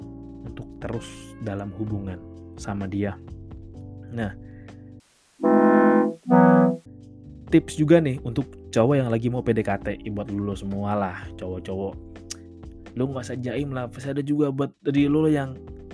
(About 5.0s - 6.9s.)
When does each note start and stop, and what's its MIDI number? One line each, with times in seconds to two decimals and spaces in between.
5.42 6.07 52
5.42 6.07 56
5.42 6.07 57
5.42 6.07 60
5.42 6.07 63
5.42 6.07 65
6.28 6.70 52
6.28 6.70 54
6.28 6.70 59